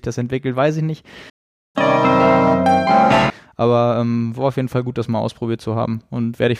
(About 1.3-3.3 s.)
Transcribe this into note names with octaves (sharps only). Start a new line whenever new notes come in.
C3 D#3 G3 C#4 D5 D#5
F#2 C4 C5
A#4 E5
D#3 G5
D2 G2 F3 C4 C#4 C6
B1 C#3 F4 E5 A5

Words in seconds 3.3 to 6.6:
Aber ähm, war auf jeden Fall gut, das mal ausprobiert zu haben und werde ich